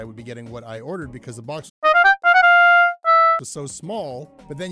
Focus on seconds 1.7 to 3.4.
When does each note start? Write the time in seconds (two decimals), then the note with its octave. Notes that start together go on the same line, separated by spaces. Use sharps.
1.84 D#5
1.95 F5
2.04 G5
2.25 F5
2.34 F#5
2.43 F5
3.06 E5